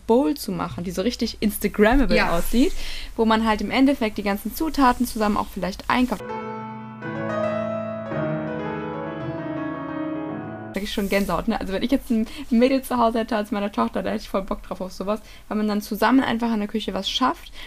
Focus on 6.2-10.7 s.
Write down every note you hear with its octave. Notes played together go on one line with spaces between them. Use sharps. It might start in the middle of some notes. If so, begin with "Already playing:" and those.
Already playing: B2 A3 B4
A4
A2 E3 A3 B4
C#5
D#5
E5
C#5
E2 D#3 F#3 A3 D#5
B4
G#4
A4
B4
C#5
E4
E2 C#3 E3 E4
D#4
C#4
D#4
D#4
E4
G#4
A2 E3 G#3 F#4
E4